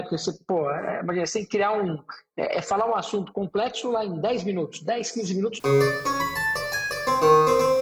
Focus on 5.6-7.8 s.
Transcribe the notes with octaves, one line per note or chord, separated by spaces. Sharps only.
C#3
D5
C#4
B5
A5
D5
G#5
D5
C4
D#3
C4
C4